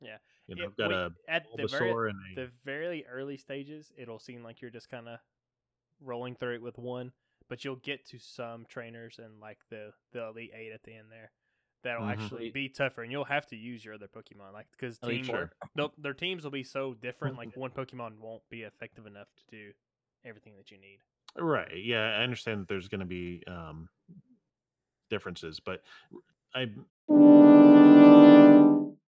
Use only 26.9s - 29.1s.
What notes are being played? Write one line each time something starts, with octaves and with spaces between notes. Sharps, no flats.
D3 D#3 G3 G#3 B3 D4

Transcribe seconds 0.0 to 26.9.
Yeah. You know, It- I've got we- a at the very and a the very early stages, it'll seem like you're just kind of rolling through it with one, but you'll get to some trainers and like the the elite eight at the end there that'll Mhm. actually be tougher, and you'll have to use your other Pokemon, like because teams Four. their teams will be so different. Like one Pokemon won't be effective enough to do everything that you need. Right. Yeah, I understand that there's going to be um, differences, but I